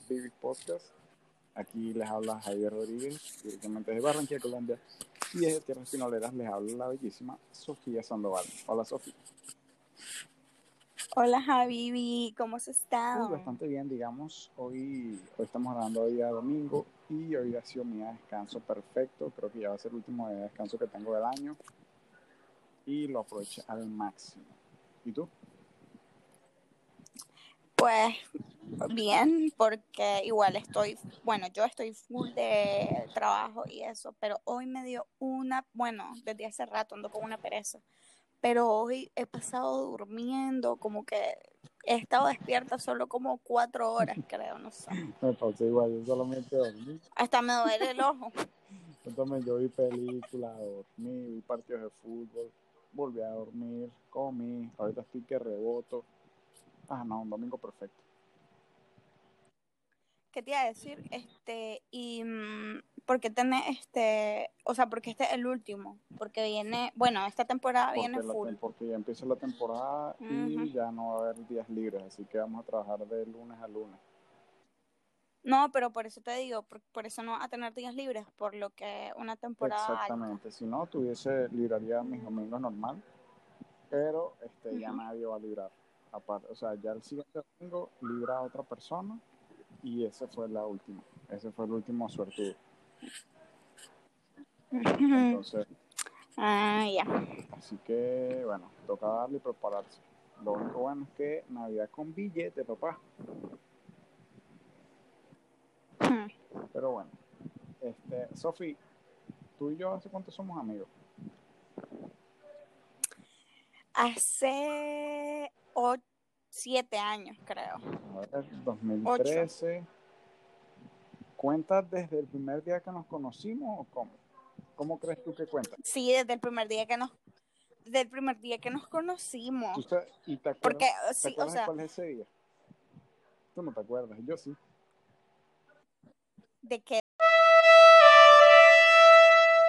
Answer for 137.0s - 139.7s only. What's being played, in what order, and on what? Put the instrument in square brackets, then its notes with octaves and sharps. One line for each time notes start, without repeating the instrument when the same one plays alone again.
[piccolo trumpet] E5
E5
D5
E5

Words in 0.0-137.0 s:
Vivi Podcast. Aquí les habla Javier Rodríguez, directamente desde Barranquilla, Colombia. Y desde Tierras Pinoleras les habla la bellísima Sofía Sandoval. Hola, Sofía. Hola, Javi, ¿cómo has estado? Uy, bastante bien, digamos. Hoy, hoy estamos grabando hoy día domingo y hoy ha sido mi día de descanso perfecto. Creo que ya va a ser el último día de descanso que tengo del año. Y lo aproveché al máximo. ¿Y tú? Pues bien, porque igual estoy, bueno, yo estoy full de trabajo y eso, pero hoy me dio una, bueno, desde hace rato ando con una pereza, pero hoy he pasado durmiendo, como que he estado despierta solo como cuatro horas, creo, no sé. Me pasó igual, yo solamente dormí. Hasta me duele el ojo. También yo vi películas, dormí, vi partidos de fútbol, volví a dormir, comí, ahorita estoy que reboto. Ah, no, un domingo perfecto. ¿Qué te iba a decir? Este, y mm, ¿por qué tenés este, o sea, porque este es el último? Porque viene, bueno, esta temporada Porque, viene full. porque ya empieza la temporada y ya no va a haber días libres, así que vamos a trabajar de lunes a lunes. No, pero por eso te digo, por, por eso no vas a tener días libres, por lo que una temporada alta. Exactamente, si no, tuviese, libraría mis domingos normal, pero este, ya nadie va a librar. Aparte, o sea, ya el siguiente domingo libra a otra persona y ese fue la última, ese fue el último suertudo. Entonces, Ah, ya. así que bueno, toca darle y prepararse. Lo único bueno es que Navidad con billete, papá. Pero bueno, este, Sofi, tú y yo hace cuánto somos amigos. Hace o- siete años, creo. A ver, 2013. ¿Cuentas desde el primer día que nos conocimos o cómo? ¿Cómo crees tú que cuentas? Sí, desde el primer día que nos, desde el primer día que nos conocimos. ¿Tú sa- ¿Y te acuerdas, Porque, ¿te sí, o sea, cuál es ese día? Tú no te acuerdas, yo sí. de que